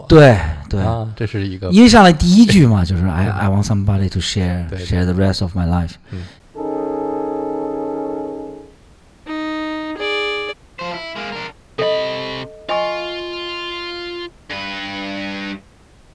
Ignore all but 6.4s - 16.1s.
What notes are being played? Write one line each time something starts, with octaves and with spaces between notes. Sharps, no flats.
D#3 C#4 D#4 G#4 A4
D#4
G#4 D5
F3 C5
E4
G#3 A#3
D4 A#4
C3 A4 D#5 B5
F4 D#5 G#5 C#6
G2 B4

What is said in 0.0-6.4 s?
对 对，啊，这是一个因为上来第一句嘛，就是 I I want somebody to share share the rest of my life，嗯，